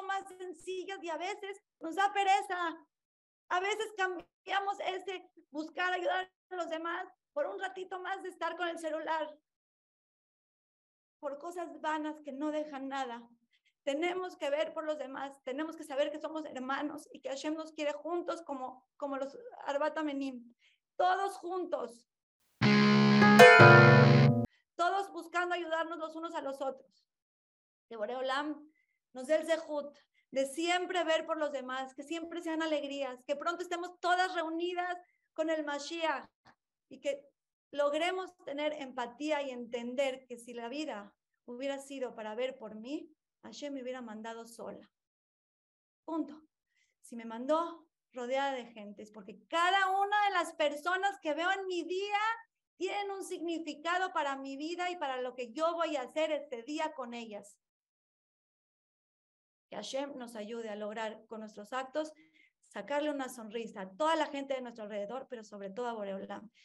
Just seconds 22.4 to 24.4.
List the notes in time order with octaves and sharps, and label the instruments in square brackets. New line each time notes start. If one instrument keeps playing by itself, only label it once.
[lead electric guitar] C#2 G#3
[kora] G#4
[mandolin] A3 B4 F5
[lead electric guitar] C#2 [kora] A#2 B3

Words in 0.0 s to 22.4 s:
más sencillas y a veces nos da pereza. A veces cambiamos ese buscar ayudar a los demás por un ratito más de estar con el celular, por cosas vanas que no dejan nada. Tenemos que ver por los demás, tenemos que saber que somos hermanos y que Hashem nos quiere juntos como, como los Arbata Menim. Todos juntos,